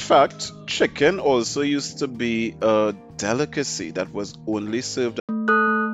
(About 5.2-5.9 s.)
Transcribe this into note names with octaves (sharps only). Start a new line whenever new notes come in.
A3
A4 D#6 F#6
A3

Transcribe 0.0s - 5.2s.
fact chicken also used to be a delicacy that was only served